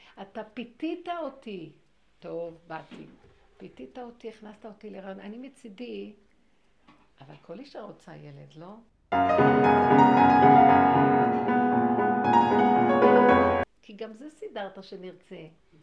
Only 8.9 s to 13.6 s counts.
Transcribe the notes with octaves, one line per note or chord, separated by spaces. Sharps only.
F#2 F5
D#5
C#3 G#3 B3
F#5
F#2 G#5
G#5
C#3 G#3 B3
A#5
F#2 G#5
G#5
C#3 G#3 B3 F#5
F5
F#2 G#5
C#3 G#3 B3
A#2
G#3 B3
A#2
G#3 B3
A#2 G#5
A#5
G#5
G#3 B3
F#5
A#2
C#5
G#3 B3 B4
B4
F2 C#5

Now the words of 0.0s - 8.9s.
אתה פיתית אותי. טוב, באתי. פיתית אותי, הכנסת אותי לרעיון. אני מצידי, אבל כל אישה רוצה ילד, לא?